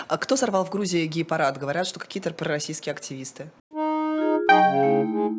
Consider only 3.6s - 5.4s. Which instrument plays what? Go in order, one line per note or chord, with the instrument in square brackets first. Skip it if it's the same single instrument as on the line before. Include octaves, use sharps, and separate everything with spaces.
[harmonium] D#4
[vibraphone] F4 G#4
[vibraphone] F#3 D#5 C#6 [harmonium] D#4 G#4 [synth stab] G5
[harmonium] C#3 [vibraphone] G#4
[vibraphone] A3 D#4 E4
[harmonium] G#3